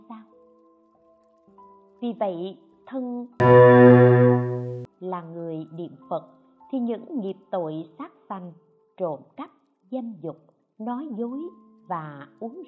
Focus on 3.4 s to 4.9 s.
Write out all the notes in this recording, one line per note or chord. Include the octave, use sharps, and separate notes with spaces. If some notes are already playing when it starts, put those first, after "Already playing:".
Already playing: B2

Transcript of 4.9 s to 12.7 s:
là người niệm phật thì những nghiệp tội sát sanh, trộm cắp, dâm dục, nói dối và uống